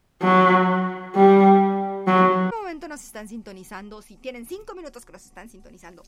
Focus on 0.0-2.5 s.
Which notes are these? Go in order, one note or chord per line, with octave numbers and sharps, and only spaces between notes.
F#3
G3
F#3